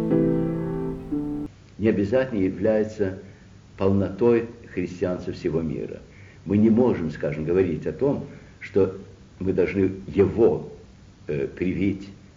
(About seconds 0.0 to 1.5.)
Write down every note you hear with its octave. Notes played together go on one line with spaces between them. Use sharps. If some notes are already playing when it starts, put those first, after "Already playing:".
Already playing: E3 A3
C3 E3
D3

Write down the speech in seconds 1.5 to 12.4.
не обязательно является полнотой христианства всего мира. Мы не можем, скажем, говорить о том, что мы должны его э, привить